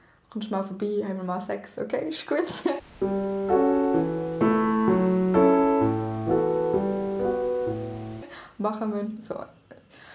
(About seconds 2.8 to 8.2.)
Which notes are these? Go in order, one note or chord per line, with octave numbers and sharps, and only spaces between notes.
G3
C#4 F#4 A4
E3
A3 E4
F#3
C#4 E4 A4
A2
E3 B3 F#4 A4
G3
B3
F#4
A2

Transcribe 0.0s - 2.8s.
kommst du mal vorbei, haben wir mal Sex, okay, ist gut,